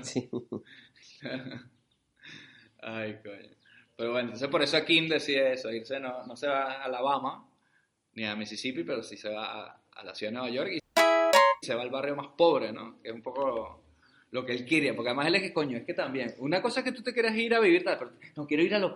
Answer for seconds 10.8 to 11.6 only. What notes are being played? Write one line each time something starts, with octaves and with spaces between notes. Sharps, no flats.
E4 G#4 E5
C#5 A#5 C6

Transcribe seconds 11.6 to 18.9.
se va al barrio más pobre, ¿no? Que es un poco lo que él quiere, porque además él es que coño, es que también, una cosa es que tú te quieras ir a vivir, tal, pero no quiero ir a los